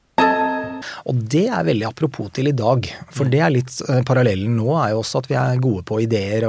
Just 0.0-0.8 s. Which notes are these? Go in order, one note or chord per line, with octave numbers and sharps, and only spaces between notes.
C4 A4 D#5 A5 A#5 G#6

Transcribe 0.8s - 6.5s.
Og det er veldig apropos til i dag. For mm. det er litt uh, parallellen nå er jo også at vi er gode på ideer